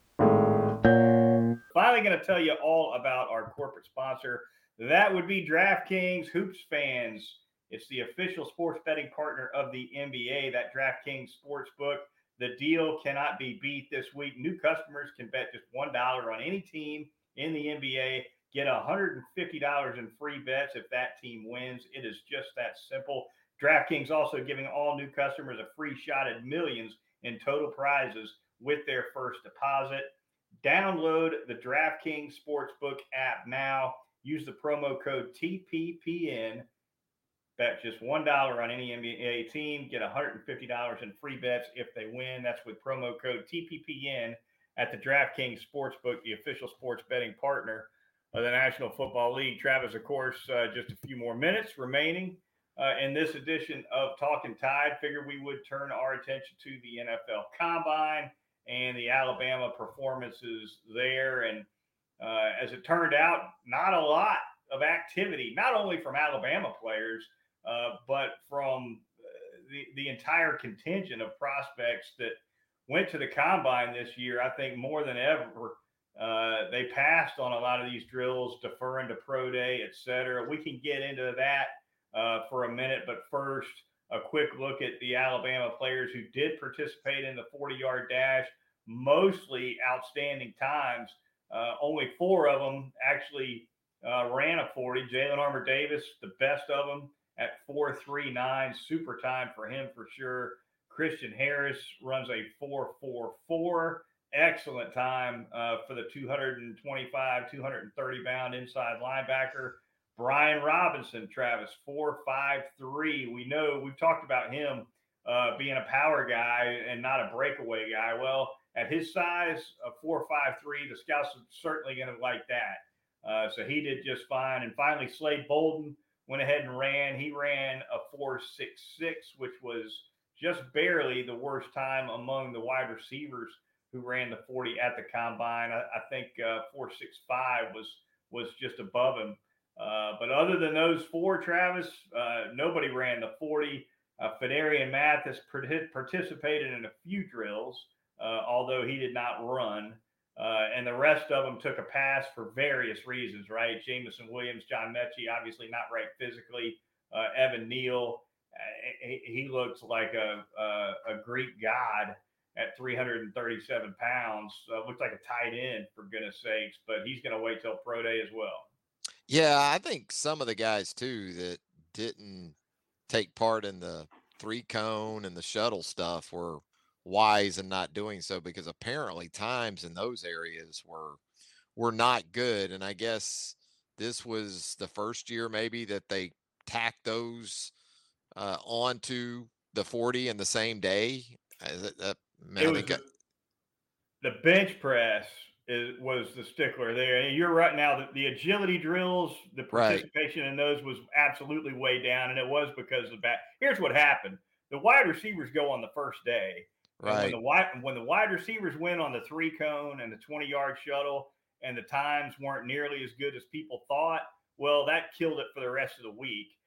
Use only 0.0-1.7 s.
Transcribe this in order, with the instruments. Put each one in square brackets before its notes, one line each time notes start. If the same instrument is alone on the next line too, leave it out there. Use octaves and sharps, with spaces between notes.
[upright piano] G#1 A2 G#3
[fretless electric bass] A#2 [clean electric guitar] C#5 F#5 [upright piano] G6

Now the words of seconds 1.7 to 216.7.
Finally, going to tell you all about our corporate sponsor. That would be DraftKings Hoops fans. It's the official sports betting partner of the NBA, that DraftKings Sportsbook. The deal cannot be beat this week. New customers can bet just $1 on any team in the NBA, get $150 in free bets if that team wins. It is just that simple. DraftKings also giving all new customers a free shot at millions in total prizes with their first deposit. Download the DraftKings Sportsbook app now. Use the promo code TPPN Bet just $1 on any NBA team, get $150 in free bets if they win. That's with promo code TPPN at the DraftKings Sportsbook, the official sports betting partner of the National Football League. Travis, of course, uh, just a few more minutes remaining uh, in this edition of Talking Tide. Figured we would turn our attention to the NFL Combine and the Alabama performances there. And uh, as it turned out, not a lot of activity, not only from Alabama players– uh, but from uh, the, the entire contingent of prospects that went to the combine this year, I think more than ever, uh, they passed on a lot of these drills, deferring to pro day, et cetera. We can get into that uh, for a minute, but first, a quick look at the Alabama players who did participate in the 40 yard dash, mostly outstanding times. Uh, only four of them actually uh, ran a 40. Jalyn Armour-Davis, the best of them, at 439. Super time for him for sure. Christian Harris runs a 444. Excellent time uh, for the 225, 230 bound inside linebacker. Brian Robinson, Travis, 453. We know we've talked about him uh, being a power guy and not a breakaway guy. Well, at his size, a four five three, the scouts are certainly going to like that. Uh, so he did just fine. And finally, Slade Bolden went ahead and ran. He ran a four six six, which was just barely the worst time among the wide receivers who ran the 40 at the combine. I, I think uh, 465 was was just above him. Uh, but other than those four, Travis, uh, nobody ran the 40. Uh, Phidarian Mathis participated in a few drills, uh, although he did not run. Uh, and the rest of them took a pass for various reasons, right? Jameson Williams, John Metchie, obviously not right physically. Uh, Evan Neal, he, he, looks like a, a, a, Greek god at 337 pounds. Uh, looks like a tight end, for goodness sakes, but he's going to wait till pro day as well. Yeah, I think some of the guys, too, that didn't take part in the three cone and the shuttle stuff were wise in not doing so because apparently times in those areas were were not good and i guess this was the first year maybe that they tacked those uh, onto the 40 in the same day? Uh, man, it was, the bench press is, was the stickler there and you're right now the, the agility drills the participation right. in those was absolutely way down and it was because of that. Here's what happened. The wide receivers go on the first day Right. when the wide when the wide receivers went on the three cone and the 20 yard shuttle and the times weren't nearly as good as people thought, well, that killed it for the rest of the week